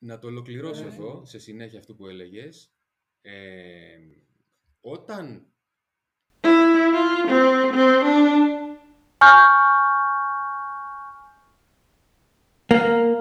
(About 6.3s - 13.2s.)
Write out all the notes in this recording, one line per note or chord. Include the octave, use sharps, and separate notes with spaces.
E4
F4
C4
C4
D4
G#5 C#6 F6 G6
A#3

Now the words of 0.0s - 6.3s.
Να το ολοκληρώσω Ε. εδώ, σε συνέχεια αυτού που έλεγες. Ε, όταν